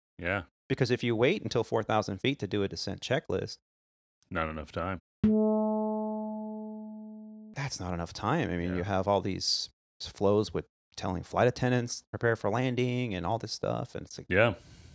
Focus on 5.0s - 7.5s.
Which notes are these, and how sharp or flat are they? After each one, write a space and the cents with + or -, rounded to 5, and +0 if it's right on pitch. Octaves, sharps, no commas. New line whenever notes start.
A3 -35